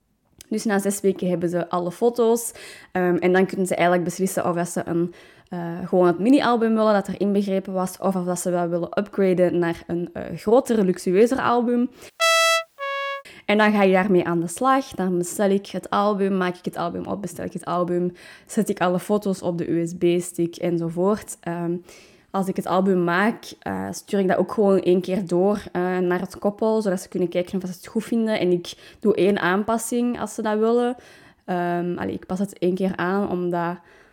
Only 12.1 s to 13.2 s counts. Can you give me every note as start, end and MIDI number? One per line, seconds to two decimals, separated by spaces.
12.21 12.58 76
12.80 13.19 73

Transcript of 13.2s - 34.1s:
En dan ga je daarmee aan de slag. Dan bestel ik het album, maak ik het album op, bestel ik het album, zet ik alle foto's op de USB-stick enzovoort. Um, als ik het album maak, uh, stuur ik dat ook gewoon één keer door naar het koppel, zodat ze kunnen kijken of ze het goed vinden. En ik doe één aanpassing als ze dat willen. Allee, ik pas het één keer aan, omdat